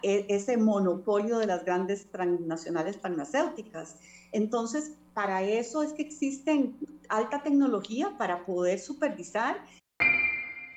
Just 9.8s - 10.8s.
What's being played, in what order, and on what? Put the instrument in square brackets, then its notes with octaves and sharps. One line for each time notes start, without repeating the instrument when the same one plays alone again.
[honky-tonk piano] C7 D7